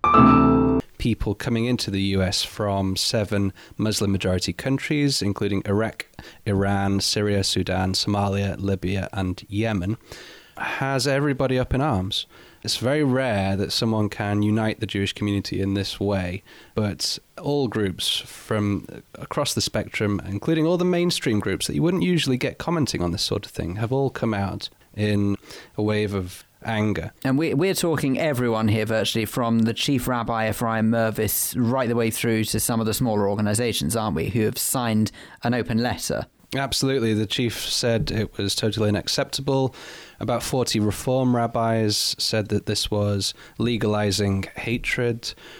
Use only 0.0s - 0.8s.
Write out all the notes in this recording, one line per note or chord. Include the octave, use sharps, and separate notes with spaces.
D6
D2 C3 E3 A3 E6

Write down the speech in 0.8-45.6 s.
people coming into the US from seven Muslim majority countries, including Iraq, Iran, Syria, Sudan, Somalia, Libya, and Yemen, has everybody up in arms. It's very rare that someone can unite the Jewish community in this way, but all groups from across the spectrum, including all the mainstream groups that you wouldn't usually get commenting on this sort of thing, have all come out in a wave of anger. And we, we're talking everyone here virtually, from the chief rabbi Ephraim Mirvis right the way through to some of the smaller organizations, aren't we, who have signed an open letter. Absolutely. The chief said it was totally unacceptable. About 40 reform rabbis said that this was legalizing hatred.